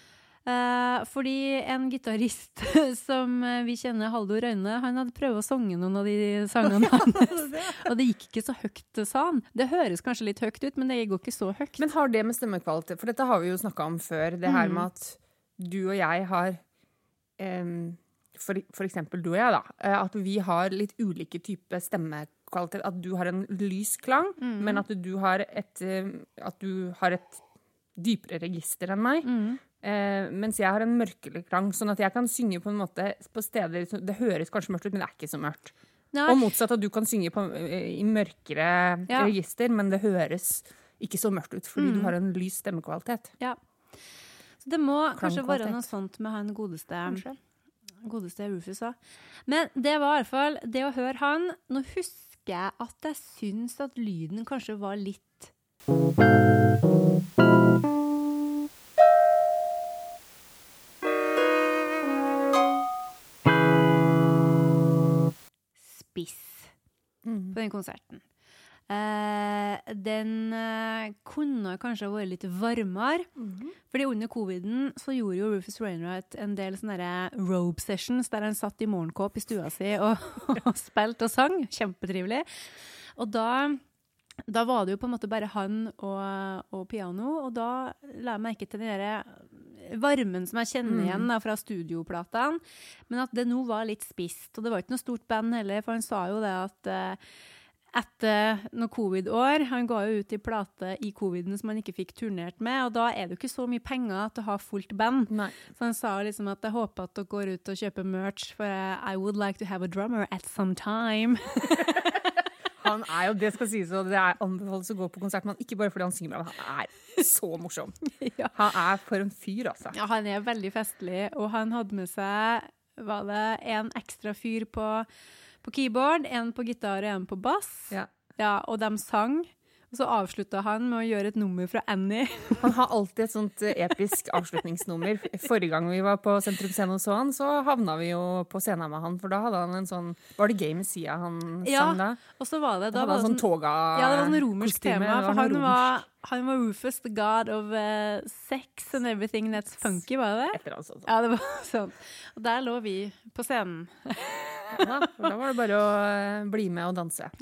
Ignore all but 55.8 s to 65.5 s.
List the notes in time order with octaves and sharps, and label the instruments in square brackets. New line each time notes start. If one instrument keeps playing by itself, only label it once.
[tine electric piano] C#3 E3
G#2 B2 A4 F5 G6
D#3 E3 F#3
B2 F3 G#3 E4 B5 F6
D4
[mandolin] D#5 F5 E6 G6
[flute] D#4 [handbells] F#4 A#4 D5
[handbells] F4 B4 [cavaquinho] C#5
[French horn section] C#4
[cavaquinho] F#5 C6 D#6
[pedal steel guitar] C#3 E3 G#4 B4 G6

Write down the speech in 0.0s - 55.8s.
Eh, fordi en gitarist som eh, vi kjenner, Haldor Røyne, han hadde prøvd å synge noen av de sangene hans. og det gikk ikke så høyt, sa han. Det høres kanskje litt høyt ut, men det går ikke så høyt. Men har det med stemmekvalitet For dette har vi jo snakka om før. Det her med at du og jeg har for, for eksempel du og jeg, da. eh, At vi har litt ulike typer stemmekvalitet. At du har en lys klang, men at du har et At du har et dypere register enn meg. Eh, mens jeg har en mørkere klang, sånn at jeg kan synge på en måte på steder Det høres kanskje mørkt ut, men det er ikke så mørkt. Nei. Og motsatt at du kan synge på, eh, i mørkere Ja. register, men det høres ikke så mørkt ut, fordi du har en lys stemmekvalitet. Ja. Så det må kanskje være noe sånt med han godeste, Kanskje. godeste Rufus òg. Men det var i hvert fall det å høre han. Nå husker jeg at jeg syns at lyden kanskje var litt